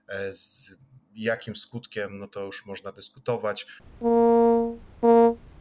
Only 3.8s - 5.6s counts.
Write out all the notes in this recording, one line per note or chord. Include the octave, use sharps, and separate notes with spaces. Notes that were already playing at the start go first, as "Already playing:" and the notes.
A#3
A#3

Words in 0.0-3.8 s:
z jakim skutkiem, no to już można dyskutować.